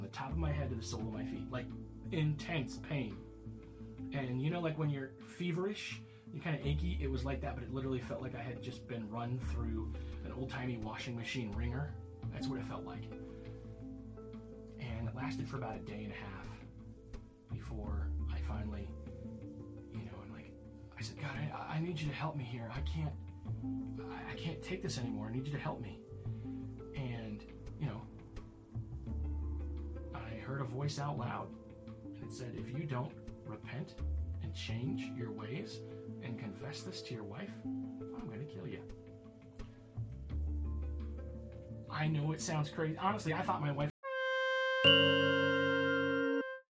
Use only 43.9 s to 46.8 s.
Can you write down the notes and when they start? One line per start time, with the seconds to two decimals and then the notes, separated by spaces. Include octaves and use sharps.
44.06 C5
44.84 G2 D3 C#4 A#4 C#5 F6 F7 F#7